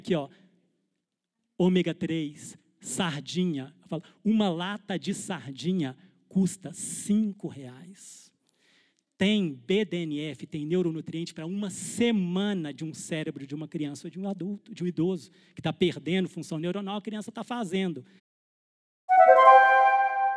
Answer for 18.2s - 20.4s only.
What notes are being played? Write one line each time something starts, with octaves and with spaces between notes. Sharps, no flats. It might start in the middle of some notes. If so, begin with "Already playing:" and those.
F#5
E5
C5
C6
G5